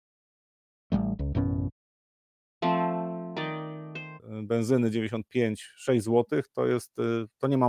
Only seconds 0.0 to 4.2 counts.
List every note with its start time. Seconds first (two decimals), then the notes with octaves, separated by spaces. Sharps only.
0.92 A1 E3 G3 A3
1.19 C#2
1.35 A1 F#2 B2 C#4
2.62 F3 A3 C4
3.37 D#3 D#4 D5
3.95 C5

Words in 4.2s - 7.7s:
benzyny 95, 6 zł to jest, y, to nie ma